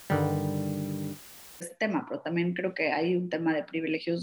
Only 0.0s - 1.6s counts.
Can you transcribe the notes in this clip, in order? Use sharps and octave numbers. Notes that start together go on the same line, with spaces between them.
G2 D3 D#3 G3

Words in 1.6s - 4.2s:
ese tema, pero también creo que hay un tema de privilegios